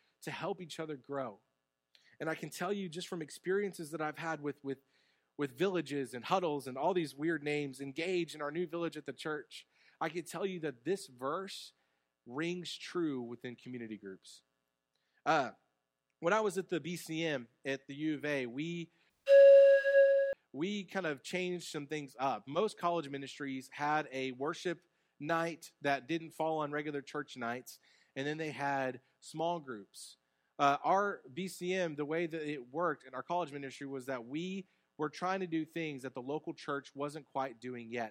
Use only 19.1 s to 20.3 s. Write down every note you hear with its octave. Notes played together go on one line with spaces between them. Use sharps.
C#5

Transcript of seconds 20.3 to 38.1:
we kind of changed some things up. Most college ministries had a worship night that didn't fall on regular church nights, and then they had small groups. Uh, our BCM, the way that it worked in our college ministry was that we were trying to do things that the local church wasn't quite doing yet.